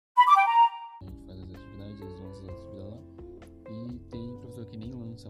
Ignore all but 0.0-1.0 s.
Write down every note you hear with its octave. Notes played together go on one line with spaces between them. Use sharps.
B5
D6
G5
A#5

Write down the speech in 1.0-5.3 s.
gente faz as atividades, as atividades lá. E tem professor que nem lança